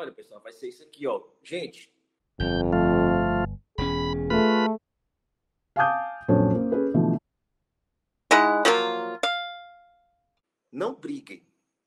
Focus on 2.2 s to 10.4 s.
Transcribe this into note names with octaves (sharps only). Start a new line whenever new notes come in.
G1 F2 G6
F3 A3 F4
E1 E2 C#4 G#4 B5
A3 F4 B4 B5
F5 G#5 A5 D6 D#6 G6
A#1 F#2 C4 D4 A4 C#5
A#3 C#4 C5
C#4 G#4 A4 B4
B2 D3 E3 F3 A3
G#3 D#4 E4 F#5
F3 F#3 A#3 F4
F5